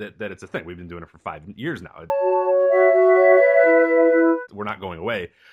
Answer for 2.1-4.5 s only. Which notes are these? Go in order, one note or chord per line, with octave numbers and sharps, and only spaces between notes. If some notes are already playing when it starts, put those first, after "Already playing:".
Already playing: C#5 A5
F#4
C#5
F#4 E5
F#4
C#5
B4
E4
B4
E4